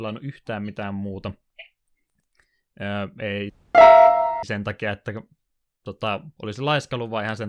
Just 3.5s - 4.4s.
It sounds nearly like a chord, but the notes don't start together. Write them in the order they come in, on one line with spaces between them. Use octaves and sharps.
F5 E5 A#5